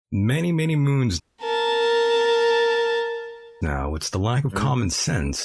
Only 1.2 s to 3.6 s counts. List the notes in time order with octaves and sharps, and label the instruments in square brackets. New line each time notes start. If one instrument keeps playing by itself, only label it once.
[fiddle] A#4 A5